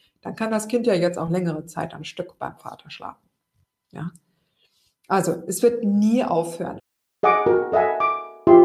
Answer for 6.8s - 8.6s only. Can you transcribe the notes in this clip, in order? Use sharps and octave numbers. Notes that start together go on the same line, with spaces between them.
G#4 D#5 F#5 G#5 D6
F#4 A#4
A4 D#5 E5 F#5 G#5
D6
F4 G4 E5 C6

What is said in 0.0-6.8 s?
dann kann das Kind ja jetzt auch längere Zeit am Stück beim Vater schlafen. Ja. Also, es wird nie aufhören.